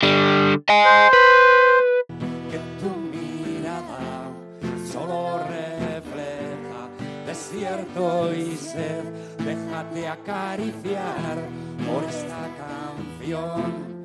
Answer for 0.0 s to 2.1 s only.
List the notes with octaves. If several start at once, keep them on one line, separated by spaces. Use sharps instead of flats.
D3 G3
D#5 G#5
C5
B4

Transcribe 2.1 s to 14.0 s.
que tu mirada solo refleja desierto y sed, déjate acariciar por esta canción